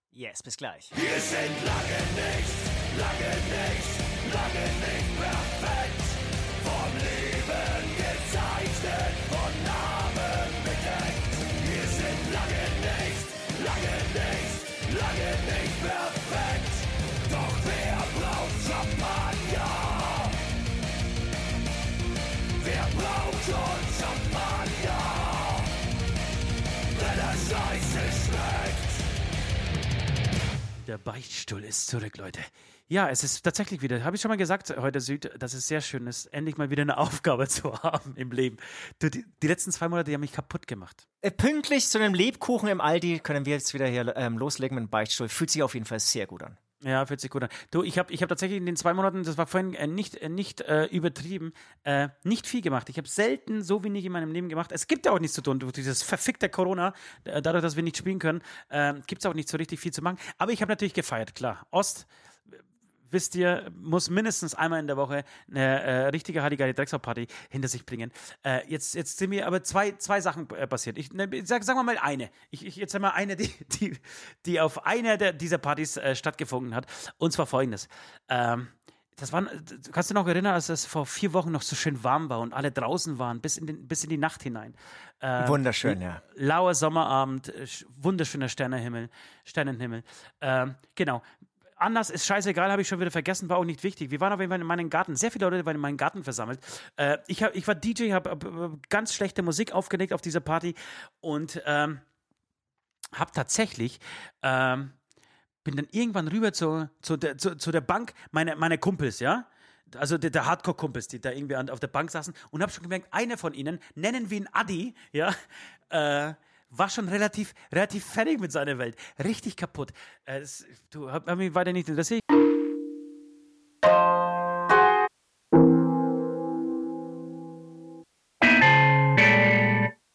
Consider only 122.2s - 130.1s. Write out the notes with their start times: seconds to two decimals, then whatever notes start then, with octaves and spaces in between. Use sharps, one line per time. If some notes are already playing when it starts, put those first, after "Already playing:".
122.29 D4 E4 A#4
123.83 F3 C5 D#5 C6
124.69 F#4 G#4 C5
125.52 E3 C4 A#4
128.42 A#3 B3 D#4 E4 B4 E5
128.61 C#3 C5 A5
129.17 A#2 G3 G#3 A4 C#5 D5